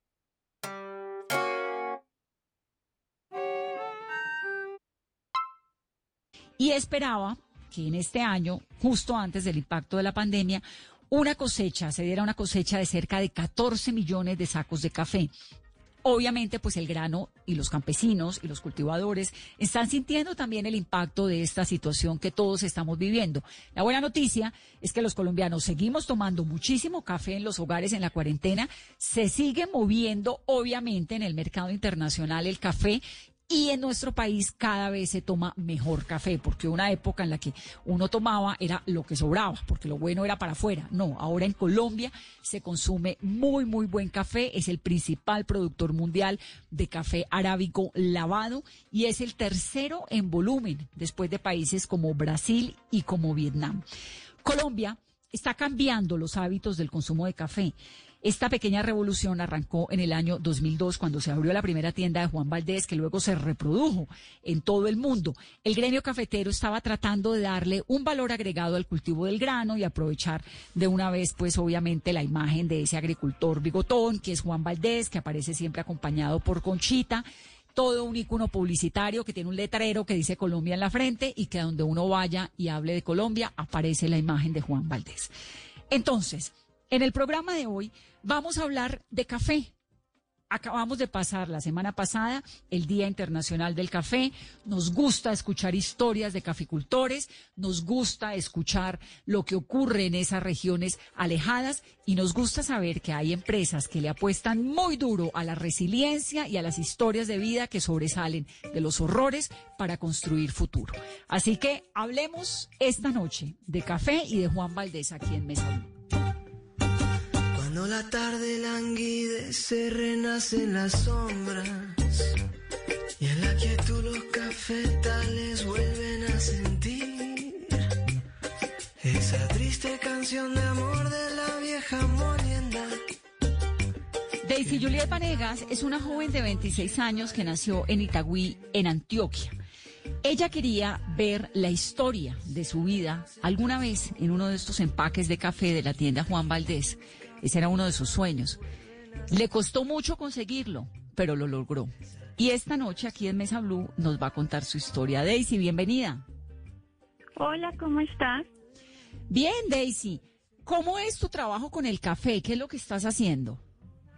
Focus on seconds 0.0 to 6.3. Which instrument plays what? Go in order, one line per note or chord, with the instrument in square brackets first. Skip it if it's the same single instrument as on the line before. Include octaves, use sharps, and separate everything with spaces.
[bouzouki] G3
A#3 C#4 D4 F#4
[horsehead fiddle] G4 C#5 [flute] F#5
[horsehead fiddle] A4
[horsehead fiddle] A#5 [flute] G6
[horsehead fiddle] G4
[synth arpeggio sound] C6 E6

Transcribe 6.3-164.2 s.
y esperaba que en este año, justo antes del impacto de la pandemia, una cosecha, se diera una cosecha de cerca de 14 millones de sacos de café. Obviamente, pues el grano y los campesinos y los cultivadores están sintiendo también el impacto de esta situación que todos estamos viviendo. La buena noticia es que los colombianos seguimos tomando muchísimo café en los hogares en la cuarentena. Se sigue moviendo, obviamente, en el mercado internacional el café y en nuestro país cada vez se toma mejor café, porque una época en la que uno tomaba era lo que sobraba, porque lo bueno era para afuera. No, ahora en Colombia se consume muy, muy buen café, es el principal productor mundial de café arábico lavado y es el tercero en volumen después de países como Brasil y como Vietnam. Colombia está cambiando los hábitos del consumo de café. Esta pequeña revolución arrancó en el año 2002 cuando se abrió la primera tienda de Juan Valdés, que luego se reprodujo en todo el mundo. El gremio cafetero estaba tratando de darle un valor agregado al cultivo del grano y aprovechar de una vez, pues obviamente, la imagen de ese agricultor bigotón, que es Juan Valdés, que aparece siempre acompañado por Conchita todo un icono publicitario que tiene un letrero que dice Colombia en la frente y que donde uno vaya y hable de Colombia aparece la imagen de Juan Valdés. Entonces, en el programa de hoy vamos a hablar de café. Acabamos de pasar la semana pasada el Día Internacional del Café. Nos gusta escuchar historias de caficultores, nos gusta escuchar lo que ocurre en esas regiones alejadas y nos gusta saber que hay empresas que le apuestan muy duro a la resiliencia y a las historias de vida que sobresalen de los horrores para construir futuro. Así que hablemos esta noche de café y de Juan Valdés aquí en Mesa. Cuando la tarde languide se renacen las sombras y en la quietud los cafetales vuelven a sentir esa triste canción de amor de la vieja molienda. Daisy Juliet Vanegas es una joven de 26 años que nació en Itagüí, en Antioquia. Ella quería ver la historia de su vida alguna vez en uno de estos empaques de café de la tienda Juan Valdés ese era uno de sus sueños. Le costó mucho conseguirlo, pero lo logró. Y esta noche aquí en Mesa Blue nos va a contar su historia. Daisy, bienvenida. Hola, ¿cómo estás? Bien, Daisy. ¿Cómo es tu trabajo con el café? ¿Qué es lo que estás haciendo?